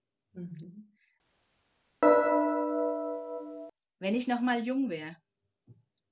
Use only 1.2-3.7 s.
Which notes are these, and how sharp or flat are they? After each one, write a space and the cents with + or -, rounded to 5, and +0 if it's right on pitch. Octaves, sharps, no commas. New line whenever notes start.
D4 +35 B4 -20 E5 +0